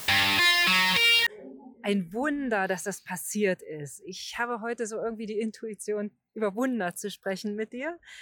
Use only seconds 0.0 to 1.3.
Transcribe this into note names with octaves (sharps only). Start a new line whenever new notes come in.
G2
F4
F#3
A#4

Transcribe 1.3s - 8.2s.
ein Wunder, dass das passiert ist. Ich habe heute so irgendwie die Intuition, über Wunder zu sprechen mit dir.